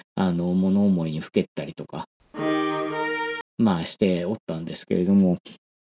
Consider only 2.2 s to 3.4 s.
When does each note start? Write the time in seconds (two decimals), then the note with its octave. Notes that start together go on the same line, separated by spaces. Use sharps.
2.36 D#3 G4
2.93 A#4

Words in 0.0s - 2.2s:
あの、物思いにふけったりとか、